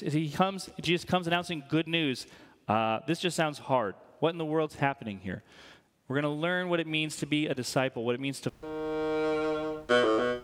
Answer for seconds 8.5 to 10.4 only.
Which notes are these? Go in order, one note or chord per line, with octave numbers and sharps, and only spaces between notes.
D#3
B2
A2
B2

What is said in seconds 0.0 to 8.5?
Is he comes, Jesus comes announcing good news. Uh, this just sounds hard. What in the world's happening here? We're going to learn what it means to be a disciple, what it means to